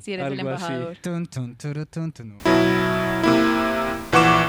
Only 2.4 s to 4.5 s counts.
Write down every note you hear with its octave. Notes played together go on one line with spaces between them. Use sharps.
B2 F#3 E4
C3 A#3 E4
A#1 E3 F#5 C#6 D6 E7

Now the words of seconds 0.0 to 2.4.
Si eres el así. embajador. Tun, tun, turu, tun, tun.